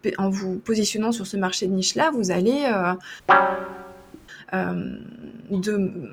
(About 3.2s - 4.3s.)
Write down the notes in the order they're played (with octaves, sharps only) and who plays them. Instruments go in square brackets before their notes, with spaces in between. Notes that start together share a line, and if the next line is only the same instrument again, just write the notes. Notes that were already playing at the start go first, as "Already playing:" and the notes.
[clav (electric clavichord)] F#3 G3 C#4